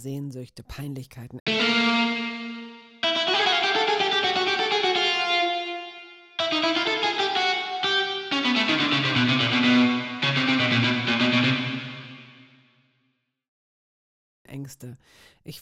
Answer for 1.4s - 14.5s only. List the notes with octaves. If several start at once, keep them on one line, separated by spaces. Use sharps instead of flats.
A3
A#3
E4
E4
F#4
G4
G#4
F#4
F4
G4
A4
G#4
G4
G4
F#4
F#4
G4
A4
G#4
F#4
F4
E4
D#4
E4
F4
A4
G#4
G4
F#4
G4
C#4
B3
A3
D#3
D3
C#3
C3
B2
C3
A#2
B2
B2
C#3
C3
C3
B2
A#2
B2
A#2
B2
B2
C3